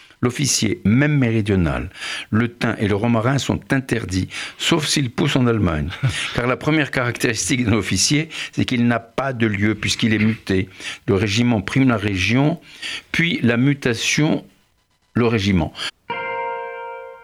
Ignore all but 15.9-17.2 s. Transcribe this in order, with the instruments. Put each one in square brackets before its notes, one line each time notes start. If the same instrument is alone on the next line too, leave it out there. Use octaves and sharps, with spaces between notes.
[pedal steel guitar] A#4 C5 F5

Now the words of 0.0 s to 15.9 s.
L'officier, même méridional, le thym et le romarin sont interdits, sauf s'ils poussent en Allemagne. Car la première caractéristique d'un officier, c'est qu'il n'a pas de lieu puisqu'il est muté. Le régiment prime la région, puis la mutation, le régiment,